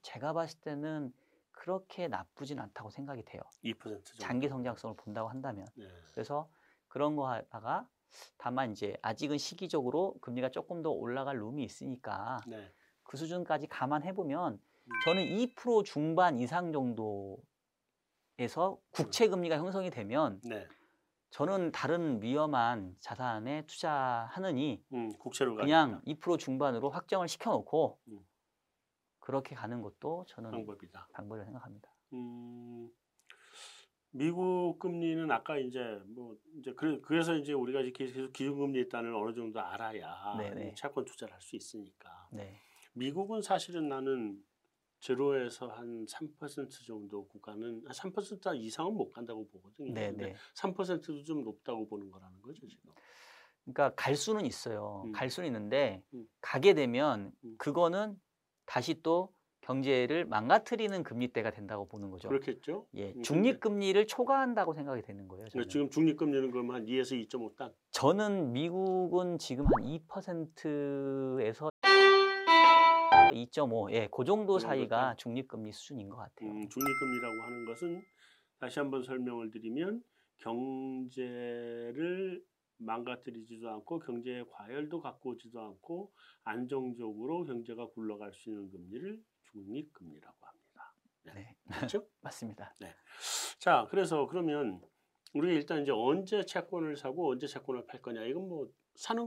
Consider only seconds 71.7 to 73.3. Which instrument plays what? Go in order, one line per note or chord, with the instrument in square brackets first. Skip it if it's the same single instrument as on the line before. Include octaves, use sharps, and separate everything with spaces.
[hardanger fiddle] G4
E4
[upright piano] G5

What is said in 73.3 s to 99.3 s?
2.5, 예, 그 정도 그 정도 사이가 단. 중립 금리 수준인 것 같아요. 음, 중립금리라고 하는 것은 다시 한번 설명을 드리면 경제를 망가뜨리지도 않고 경제의 과열도 갖고 오지도 않고 안정적으로 경제가 굴러갈 수 있는 금리를 중립금리라고 합니다. 네, 그렇죠? 맞습니다. 자, 그래서 그러면 우리가 일단 이제 언제 채권을 사고 언제 채권을 팔 거냐 이건 뭐 사는